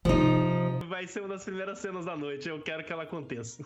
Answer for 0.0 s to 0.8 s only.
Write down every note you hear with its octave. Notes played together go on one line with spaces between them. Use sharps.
C3 F3 D#4